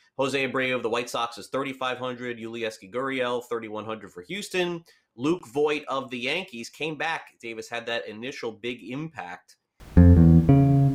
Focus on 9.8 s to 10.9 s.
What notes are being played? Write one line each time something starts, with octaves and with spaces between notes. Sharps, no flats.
F2
E2
C#3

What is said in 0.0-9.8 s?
Jose Abreu of the White Sox is 3,500. Yulieski Gurriel, 3,100 for Houston. Luke Voit of the Yankees came back. Davis had that initial big impact,